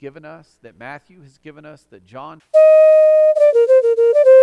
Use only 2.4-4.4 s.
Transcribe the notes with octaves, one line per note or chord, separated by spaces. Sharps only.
D#5
D#5
D5
A#4
C5
A#4
A#4
D5
C5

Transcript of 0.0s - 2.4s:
given us, that Matthew has given us, that John